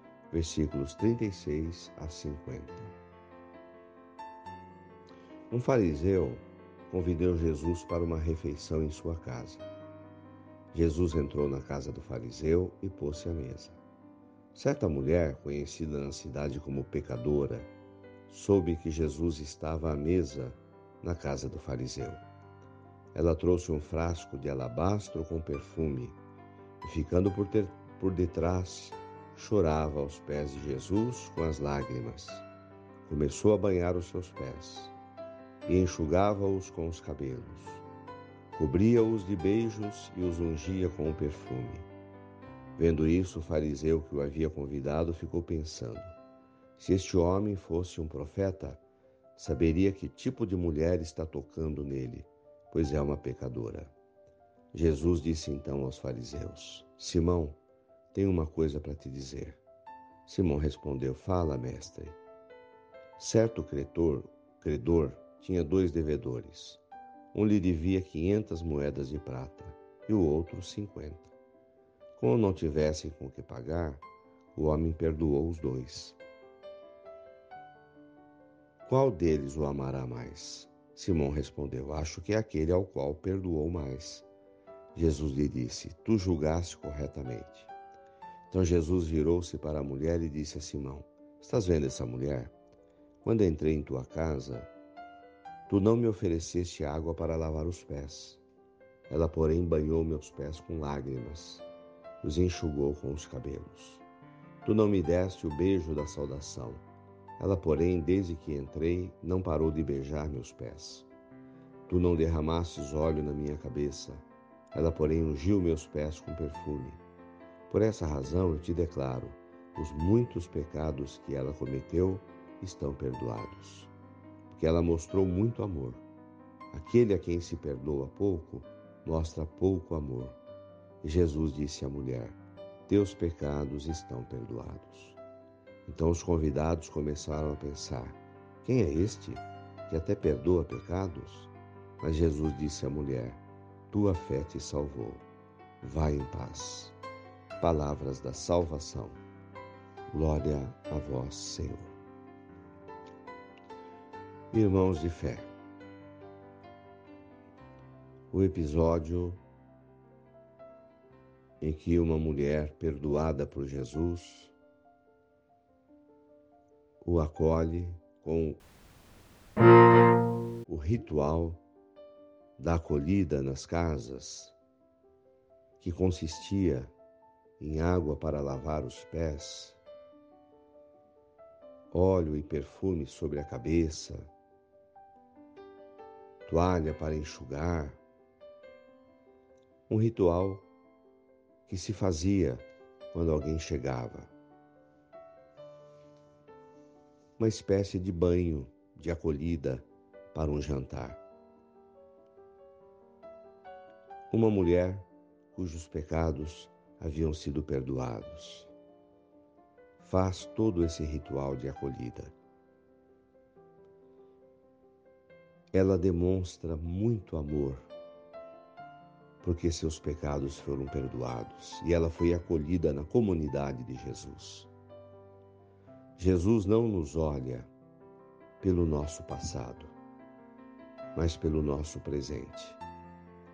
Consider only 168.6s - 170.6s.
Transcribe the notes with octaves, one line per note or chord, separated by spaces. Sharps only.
A#2 F3 A#3